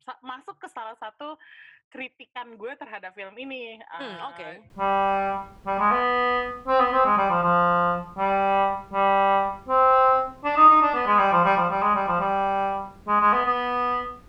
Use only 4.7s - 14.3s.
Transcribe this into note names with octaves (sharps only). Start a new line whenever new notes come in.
G3
G3
G#3
B3
C4
B3
C4
G#3
G3
F3
F3
G3
G3
C4
D4
D#4
D#4
D4
B3
G#3
G3
F3
G3
F3
G3
G#3
G3
F3
G3
G#3
G#3
B3
B3